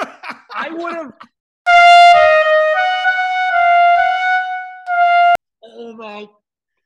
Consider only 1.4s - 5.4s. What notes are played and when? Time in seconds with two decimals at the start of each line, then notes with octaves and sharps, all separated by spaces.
1.68 F5
2.14 D#5
2.44 D#5
2.75 F#5
3.06 F#5
3.52 F5
3.97 F#5
4.89 F5